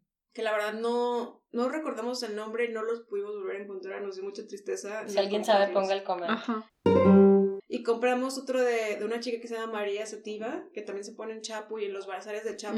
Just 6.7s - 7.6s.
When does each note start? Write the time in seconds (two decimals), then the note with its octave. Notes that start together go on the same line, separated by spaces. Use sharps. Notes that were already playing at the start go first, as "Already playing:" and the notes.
6.86 A#4
6.95 C5
7.05 G3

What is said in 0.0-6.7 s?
Que la verdad no, no recordamos el nombre y no los pudimos volver a encontrar. Nos dio mucha tristeza. Si no alguien sabe, ponga el comentario.